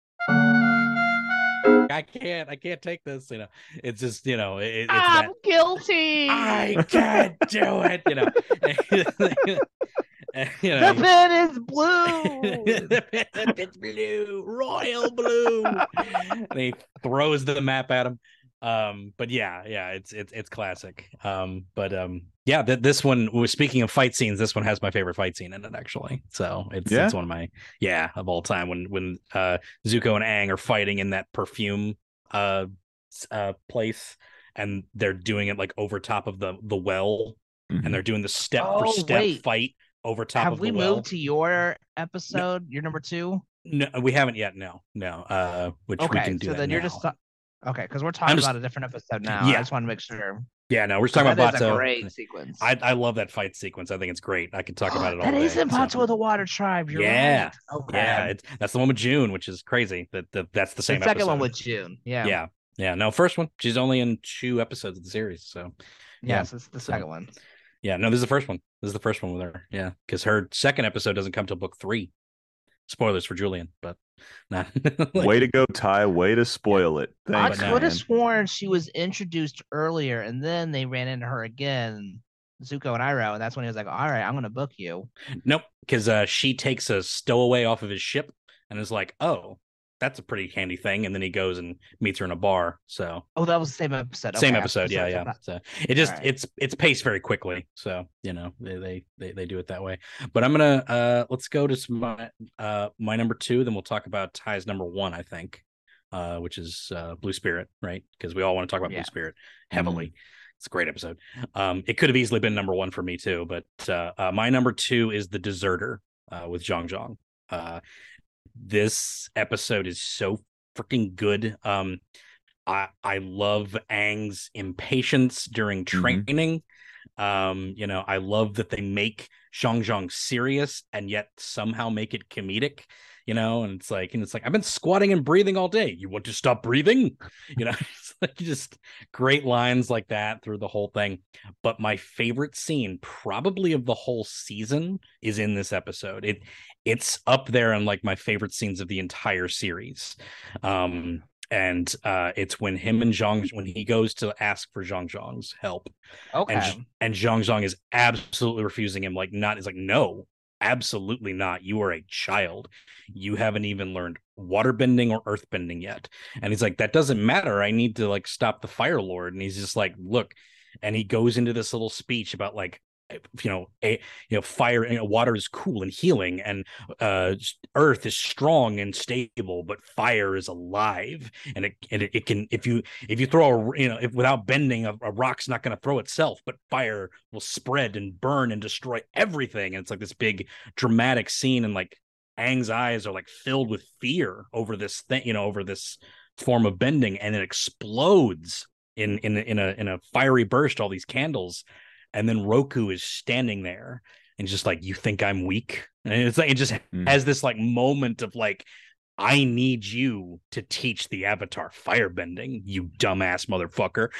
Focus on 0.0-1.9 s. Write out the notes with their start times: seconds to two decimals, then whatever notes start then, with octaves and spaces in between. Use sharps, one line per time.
0.20 F5
0.28 D3 F#3 A#3 F#5
0.53 F#5
0.61 F5
0.95 F5
1.30 F#5
1.64 B3 D#4 G#4 C5 F5